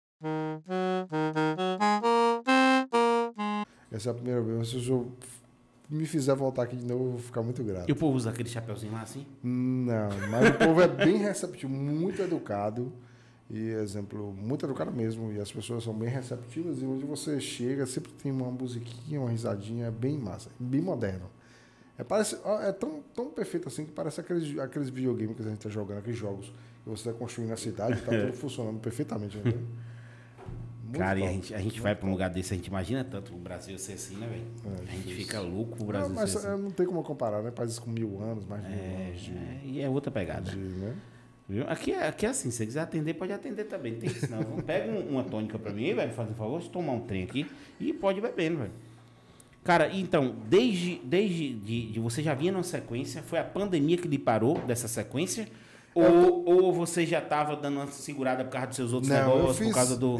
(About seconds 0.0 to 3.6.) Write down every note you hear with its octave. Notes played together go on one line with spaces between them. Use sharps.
D#3
F#3
D#3
D#3
F#3
G#3
A#3
C4
A#3
G#3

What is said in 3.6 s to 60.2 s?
essa é a primeira vez. Eu me fizer voltar aqui de novo, eu vou ficar muito grato. E o povo usa aquele chapeuzinho lá assim? Não, mas o povo é bem receptivo, muito educado. E, exemplo, muito educado mesmo. E as pessoas são bem receptivas. E onde você chega, sempre tem uma musiquinha, uma risadinha, é bem massa, bem moderno. É, parece, é tão, tão perfeito assim que parece aqueles, aqueles videogames que a gente está jogando, aqueles jogos que você está construindo na cidade, está tudo funcionando perfeitamente. Entendeu? Muito Cara, e a gente, a gente vai pra um lugar desse, a gente imagina tanto o Brasil ser assim, né, velho? É, a gente fica louco o Não, Brasil mas ser é, assim. não tem como comparar, né? Países com mil anos, mais de mil É, anos de, é, e é outra pegada. de, né? Viu? Aqui, é, aqui é assim, se você quiser atender, pode atender também. Não tem isso não. Pega um- uma tônica pra mim, velho, faz um favor, deixa eu tomar um trem aqui e pode ir bebendo, velho. Cara, então, desde, desde de, de você já vinha numa sequência, foi a pandemia que lhe parou dessa sequência? Ou, ou você já estava dando uma segurada por causa dos seus outros Não, eu negócios, fiz, por causa do.